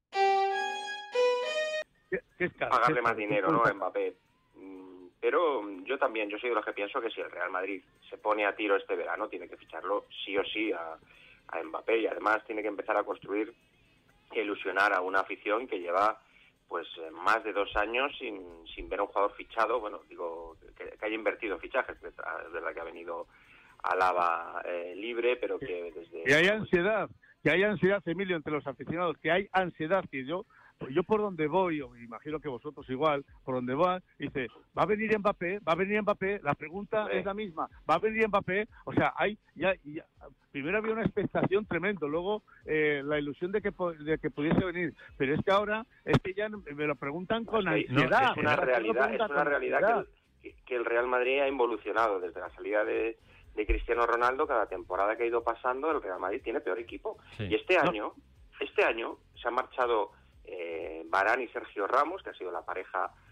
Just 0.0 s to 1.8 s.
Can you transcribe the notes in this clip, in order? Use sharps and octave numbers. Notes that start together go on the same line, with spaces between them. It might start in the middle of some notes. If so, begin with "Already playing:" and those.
G4
G#5 G#6
B4
D#5